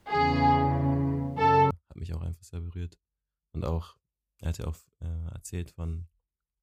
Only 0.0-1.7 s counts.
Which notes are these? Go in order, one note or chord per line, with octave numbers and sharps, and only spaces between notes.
E2 C#3 E3 G#4
F#2 C#3 A4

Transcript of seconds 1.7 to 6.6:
hat mich auch einfach sehr berührt. Und auch, er hat ja auch äh, erzählt von,